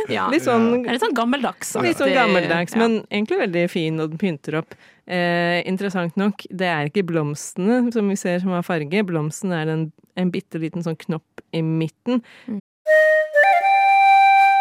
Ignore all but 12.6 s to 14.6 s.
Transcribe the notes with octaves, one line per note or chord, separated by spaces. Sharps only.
D#5
D5
G5
F5
G5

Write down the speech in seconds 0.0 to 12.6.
Ja. Litt sånn, er litt sånn gammeldags. litt sånn gammeldags, Ja. men egentlig veldig fin, og den pynter opp. Eh, interessant nok, det er ikke blomstene som vi ser som har farge. Blomsten er en, en bitte liten sånn knopp i midten, Mm.